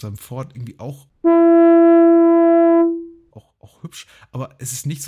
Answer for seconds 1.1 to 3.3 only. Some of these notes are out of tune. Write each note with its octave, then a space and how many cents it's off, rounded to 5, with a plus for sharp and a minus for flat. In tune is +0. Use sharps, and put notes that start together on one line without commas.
E4 +30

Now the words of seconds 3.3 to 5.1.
auch, auch hübsch. Aber es ist nichts,